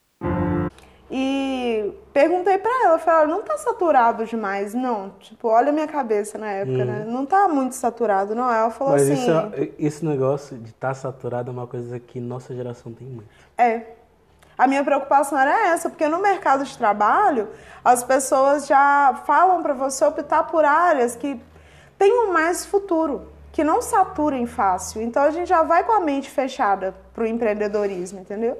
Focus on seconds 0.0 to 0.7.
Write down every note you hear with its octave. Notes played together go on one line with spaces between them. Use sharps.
G1 F2 D3 F3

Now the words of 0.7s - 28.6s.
e perguntei pra ela, falei, olha, não tá saturado demais, não. Tipo, olha a minha cabeça na época, né? Não tá muito saturado, não. Ela falou Mas assim. isso, esse negócio de estar saturado é uma coisa que nossa geração tem muito. É. A minha preocupação era essa, porque no mercado de trabalho, as pessoas já falam para você optar por áreas que tenham mais futuro, que não saturem fácil. Então a gente já vai com a mente fechada pro empreendedorismo, entendeu?